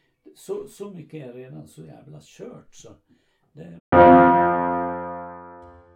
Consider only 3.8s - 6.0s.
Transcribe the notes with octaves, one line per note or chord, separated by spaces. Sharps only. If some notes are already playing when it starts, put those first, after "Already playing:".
F2 F3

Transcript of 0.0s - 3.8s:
Så, så mycket är redan så jävla kört så det